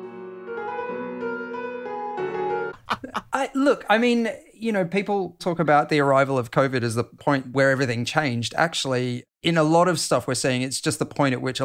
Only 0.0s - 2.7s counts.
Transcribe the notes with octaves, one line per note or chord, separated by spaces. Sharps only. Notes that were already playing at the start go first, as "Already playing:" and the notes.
Already playing: A#2 F#3 F#4
A#4
G#4
B4
B4
B2 F#3
A#4
B4
G#4
D3 F#3 F#4
G#4
A#4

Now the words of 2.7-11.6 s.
I, look, I mean, you know, people talk about the arrival of COVID as the point where everything changed. Actually, in a lot of stuff we're seeing, it's just the point at which a